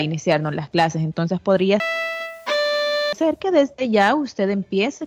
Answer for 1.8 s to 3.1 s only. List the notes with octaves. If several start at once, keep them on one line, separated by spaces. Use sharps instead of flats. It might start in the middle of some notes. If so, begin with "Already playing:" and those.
Already playing: E5
D5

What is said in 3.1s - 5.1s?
ser que desde ya usted empiece